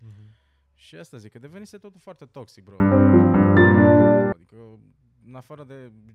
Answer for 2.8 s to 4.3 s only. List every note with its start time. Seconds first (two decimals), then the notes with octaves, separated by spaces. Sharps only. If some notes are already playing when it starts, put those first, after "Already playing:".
Already playing: G2
2.91 C4
3.13 F3
3.34 G2
3.56 A#2 A6
3.78 D4
4.00 G3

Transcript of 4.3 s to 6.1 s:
Adică, în afară de,